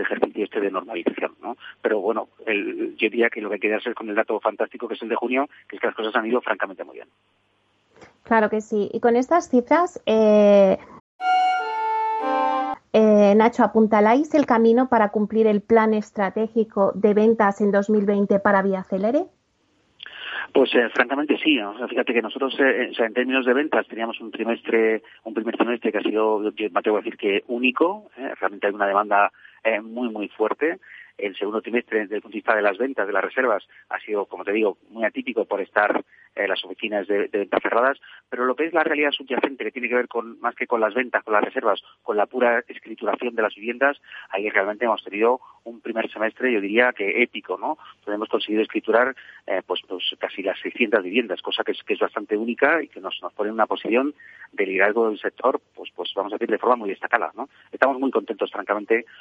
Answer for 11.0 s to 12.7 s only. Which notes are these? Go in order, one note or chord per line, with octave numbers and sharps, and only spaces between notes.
F#5 F6
A4
C4 D4